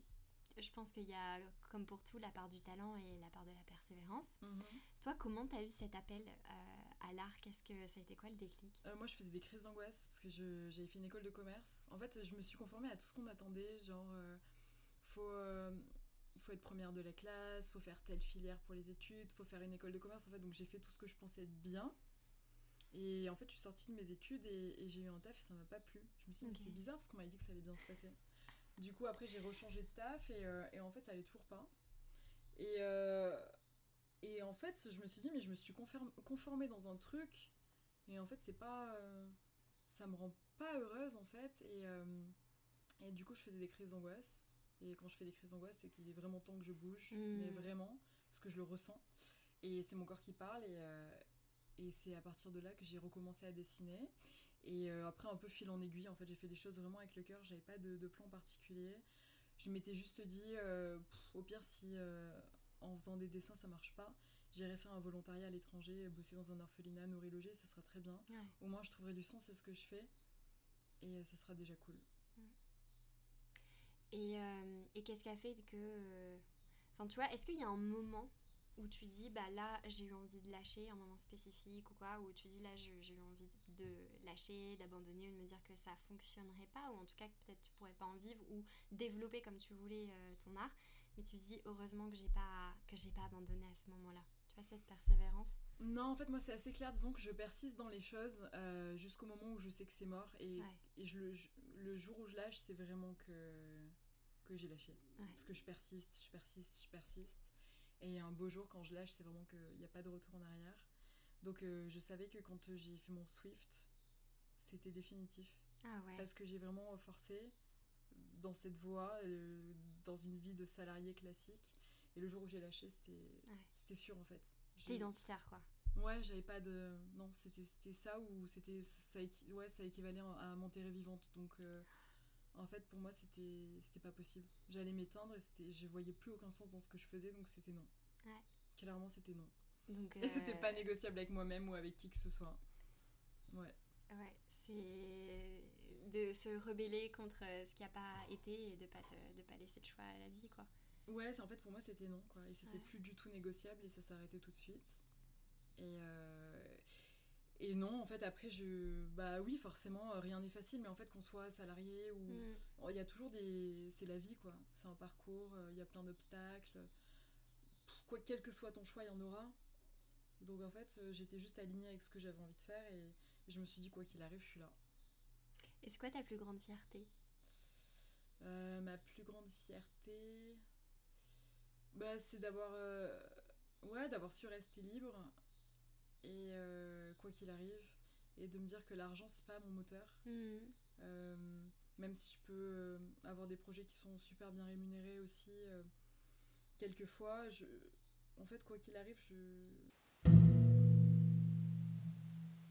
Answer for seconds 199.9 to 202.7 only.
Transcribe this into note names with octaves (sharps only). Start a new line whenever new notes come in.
A#2 E3